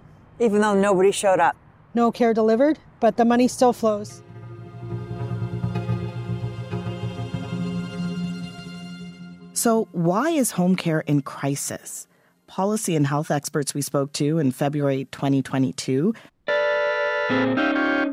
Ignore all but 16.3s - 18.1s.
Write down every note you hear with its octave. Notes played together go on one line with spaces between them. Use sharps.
A4 B4 D5 F6
A#2 C4 G#4
C#4 D#4 G4 E5 F5
F4 G4 C#5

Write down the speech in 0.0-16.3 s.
Even though nobody showed up? No care delivered, but the money still flows. So, why is home care in crisis? Policy and health experts we spoke to in February 2022